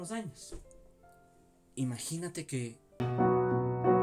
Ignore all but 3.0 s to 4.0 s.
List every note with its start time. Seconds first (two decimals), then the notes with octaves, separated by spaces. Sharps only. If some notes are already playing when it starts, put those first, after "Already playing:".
Already playing: B2
3.18 F#3 B3 F#4
3.51 B2
3.84 F#3 B3 F#4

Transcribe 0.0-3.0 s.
los años. Imagínate que